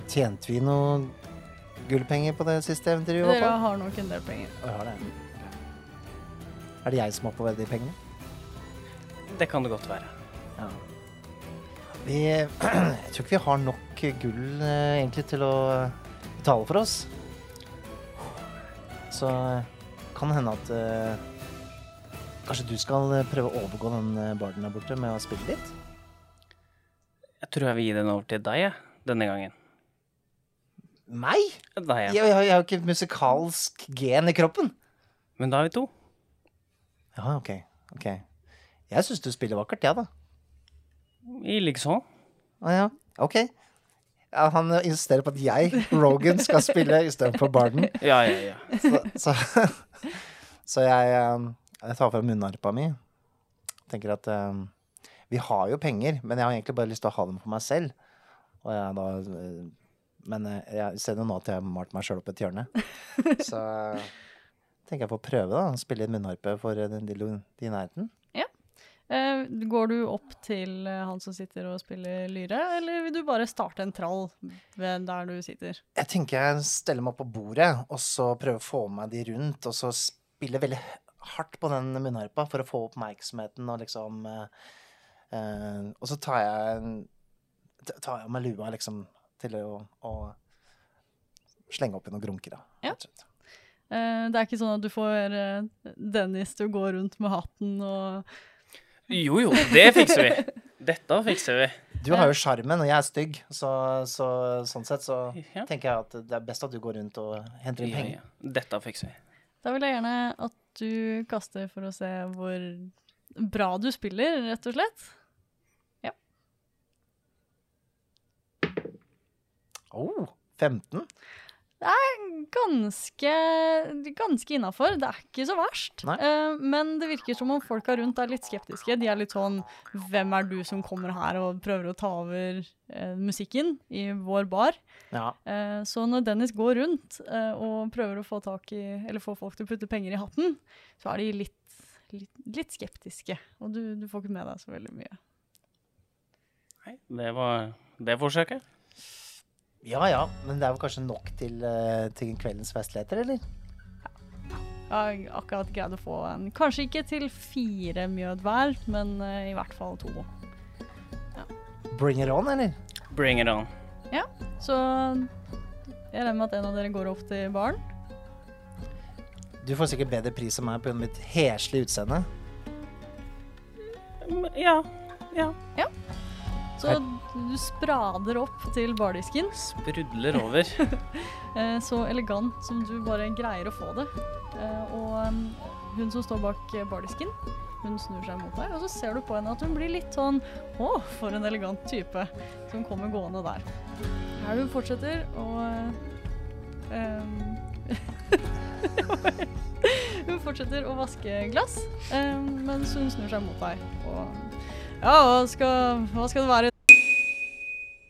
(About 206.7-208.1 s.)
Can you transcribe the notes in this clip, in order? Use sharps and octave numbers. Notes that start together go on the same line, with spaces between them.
D#7